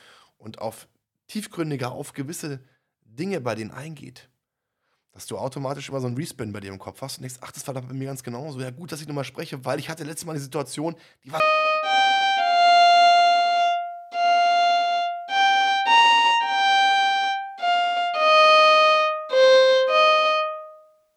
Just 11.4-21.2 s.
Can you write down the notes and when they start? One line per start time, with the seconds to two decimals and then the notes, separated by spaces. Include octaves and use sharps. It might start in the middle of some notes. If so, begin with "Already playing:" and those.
Already playing: D#5
11.86 G5
12.43 F5
14.16 F5
15.31 G5
15.88 A#5
16.46 G5
17.60 F5
18.18 D#5
19.32 C5
19.89 D#5